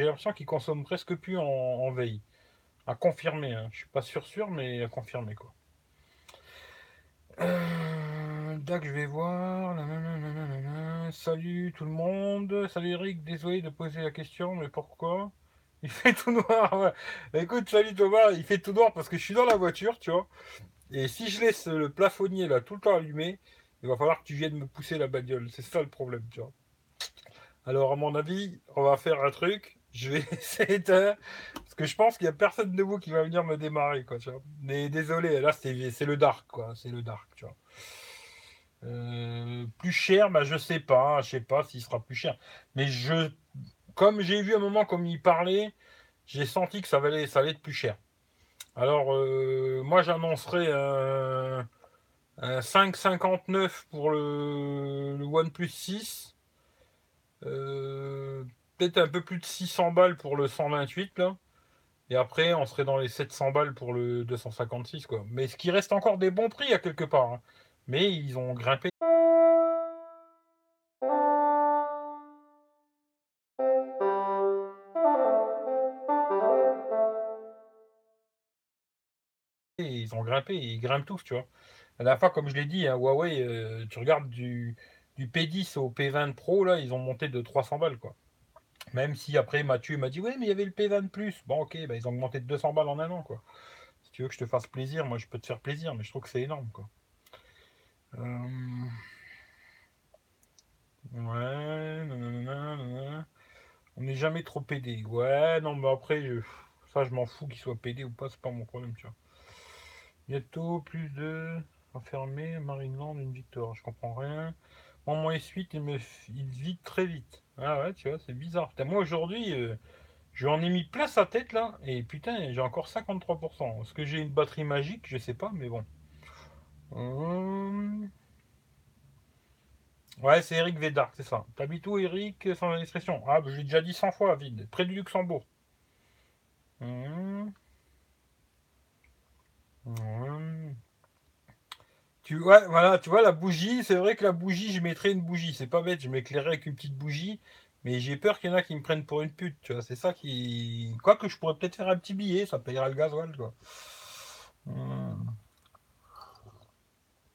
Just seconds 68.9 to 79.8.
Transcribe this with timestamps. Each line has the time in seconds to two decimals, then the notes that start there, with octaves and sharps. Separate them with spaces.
69.02 E4
71.02 C4
71.09 D4
73.59 C4
74.00 G3
74.95 E4
75.05 D4
75.15 C4
75.25 A3
75.67 C4
76.08 D4
76.30 G3
76.40 A3
76.49 C4
76.91 A3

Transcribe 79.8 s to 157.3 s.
ils ont grimpé, ils grimpent tous, tu vois. À la fois, comme je l'ai dit, hein, Huawei, euh, tu regardes du, du, P10 au P20 Pro, là, ils ont monté de 300 balles, quoi. Même si après Mathieu m'a dit, ouais, mais il y avait le P20 Plus. Bon, ok, bah, ils ont augmenté de 200 balles en un an, quoi. Si tu veux que je te fasse plaisir, moi, je peux te faire plaisir, mais je trouve que c'est énorme, quoi. Euh, ouais, On n'est jamais trop pédé. Ouais, non, mais après, je je m'en fous qu'il soit pédé ou pas, c'est pas mon problème, tu vois. Bientôt, plus de enfermé, Marineland, une victoire. Je comprends rien. Moi, mon S8, il me il vide très vite. Ah ouais, tu vois, c'est bizarre. moi, aujourd'hui, euh, je en ai mis plein sa tête, là, et putain, j'ai encore 53%. Est-ce que j'ai une batterie magique? Je sais pas, mais bon. Hum. Ouais, c'est Eric Védard, c'est ça. T'habites où, Eric, sans indiscrétion Ah, je l'ai déjà dit 100 fois, vide. Près du Luxembourg. Mmh. Tu vois, voilà, tu vois la bougie, c'est vrai que la bougie, je mettrais une bougie, c'est pas bête, je m'éclairerais avec une petite bougie, mais j'ai peur qu'il y en a qui me prennent pour une pute, tu vois, c'est ça qui. Quoi que je pourrais peut-être faire un petit billet, ça payera le gasoil, quoi. Mmh.